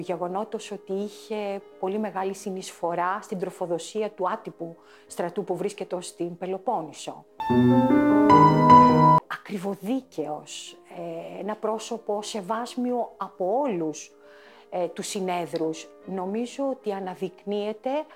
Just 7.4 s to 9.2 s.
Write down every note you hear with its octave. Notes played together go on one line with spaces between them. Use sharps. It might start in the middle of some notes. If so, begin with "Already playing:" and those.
Already playing: A5
B2
C4
D4
G#3
D#3 B5
B3
B3 B5
D#3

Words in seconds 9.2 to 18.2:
Ακριβοδίκαιος, ε, ένα πρόσωπο σεβάσμιο από όλους ε, τους συνέδρους. Νομίζω ότι αναδεικνύεται